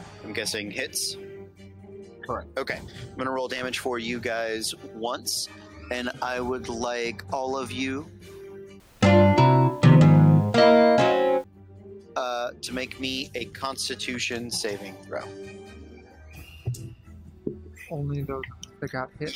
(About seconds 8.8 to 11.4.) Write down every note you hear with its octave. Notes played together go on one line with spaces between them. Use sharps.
G2 C4 D4 F4
C3 E4 F#4 A#5
C3 D#3 F3 B3
G#2
A#3 E4 D#5 F5
F#3 C4 C#4